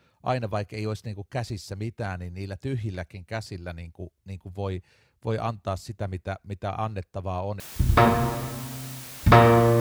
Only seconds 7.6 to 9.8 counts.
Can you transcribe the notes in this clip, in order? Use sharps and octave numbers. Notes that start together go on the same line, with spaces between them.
A#2
A2
A#2
C3
A2
A#2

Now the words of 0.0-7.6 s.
aina, vaikka ei olisi niinku käsissä mitään, niin niillä tyhjilläkin käsillä niinku, niinku voi, voi antaa sitä, mitä, mitä annettavaa on.